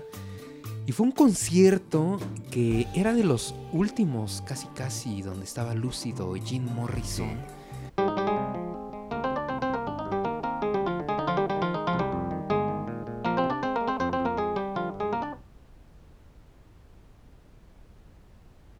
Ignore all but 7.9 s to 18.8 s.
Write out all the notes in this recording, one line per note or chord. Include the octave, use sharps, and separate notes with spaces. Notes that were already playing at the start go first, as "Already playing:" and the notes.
G#2 G3 G4
D#4
G3 G4
G#3 G#4
C3
F3
C4
G#3
D2 A#3 A#4
C4 C5
D2
D4 D5
C2 C4 C5
C4 C5
C2
A#3 A#4
G#1 D4
D#4
G2
G3 G4
D#3 A#3 A#4
A#3 C4 A#4
D2 G#3 G#4
G3 G4
D2
F3 F4
D3
G#3 G#4
D3 D#4
F3 F4
G3 A#3 G4
G3 G4
D#3
F3 F4
G#3 D#4
F3 F4
C2
G3 G4
F2
D#3
G1 G#3 G#4
D#3
A#2
A#2
F3 A#3 A#4
C4 C5
C3
D4 D5
G#3 C4 C5
A#3 A#4
G#3
C4 C5
F2 C4 C5
C4 C5
F2
A#3 A#4
G#3 C4 G#4
G3 G4
D3 F3 F4
G2
G#3 G#4
C2 A#3 A#4
D4 D5